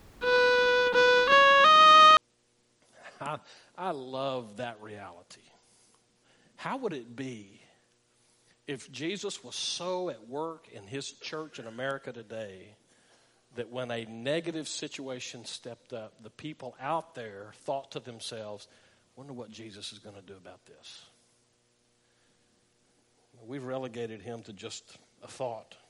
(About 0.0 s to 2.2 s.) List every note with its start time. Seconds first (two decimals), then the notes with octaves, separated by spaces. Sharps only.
0.24 B4
0.94 B4
1.30 C#5
1.64 D#5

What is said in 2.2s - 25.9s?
I, I love that reality. How would it be if Jesus was so at work in his church in America today that when a negative situation stepped up, the people out there thought to themselves, wonder what Jesus is going to do about this. We've relegated him to just a thought.